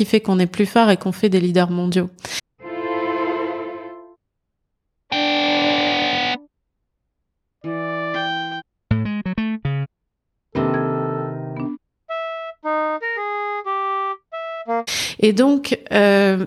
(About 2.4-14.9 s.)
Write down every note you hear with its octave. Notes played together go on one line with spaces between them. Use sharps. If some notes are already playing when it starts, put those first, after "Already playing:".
E4 F4 A4 C5
B3 D4 G5
E3 D5
C5 G5
A2
G#3
F#3
A3
C#3
C3 D#3 A#3 C4 D4 A4 B4
G#6
B3 D4
E5
D#4
A#4
G#4
G4
E5
A#3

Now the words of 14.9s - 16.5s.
Et donc euh,